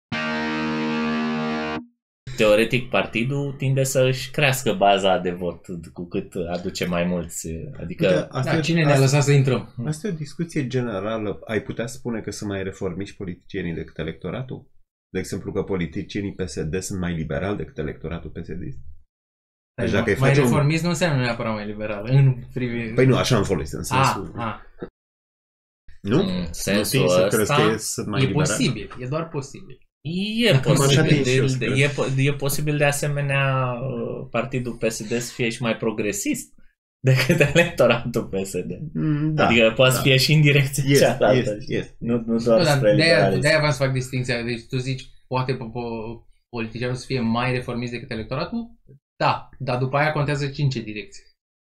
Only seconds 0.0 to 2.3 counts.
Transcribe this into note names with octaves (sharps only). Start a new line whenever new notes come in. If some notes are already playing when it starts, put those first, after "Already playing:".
A#3 D#4